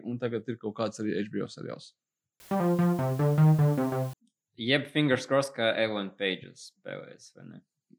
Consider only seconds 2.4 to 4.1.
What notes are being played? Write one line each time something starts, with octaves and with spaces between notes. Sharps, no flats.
G3
F3
F3
C3
D3
D#3
D3
C3
C3